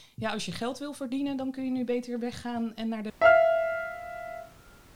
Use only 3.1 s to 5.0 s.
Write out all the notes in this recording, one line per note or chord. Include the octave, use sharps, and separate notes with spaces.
E5 F5 F6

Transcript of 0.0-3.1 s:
ja, als je geld wil verdienen, dan kun je nu beter weggaan en naar de